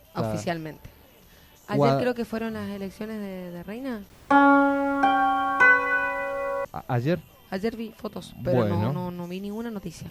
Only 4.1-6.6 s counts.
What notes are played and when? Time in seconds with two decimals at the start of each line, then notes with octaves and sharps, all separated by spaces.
4.30 C#4
5.03 G5
5.60 B4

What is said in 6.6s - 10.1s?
A- ayer Ayer vi fotos, pero Bueno. no, no, no vi ninguna noticia.